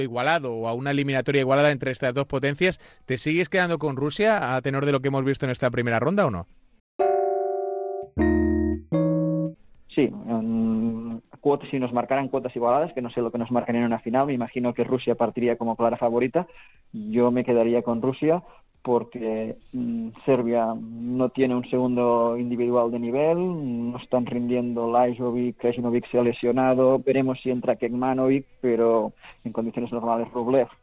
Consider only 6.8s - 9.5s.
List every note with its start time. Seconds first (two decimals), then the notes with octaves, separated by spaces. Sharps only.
6.99 F#4 G4 D5 F5 F#5
8.17 D#2 A3 D#4 F4 A#6
8.92 E3 D#4 C#5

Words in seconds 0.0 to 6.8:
igualado o a una eliminatoria igualada entre estas dos potencias, ¿te sigues quedando con Rusia a tenor de lo que hemos visto en esta primera ronda o no?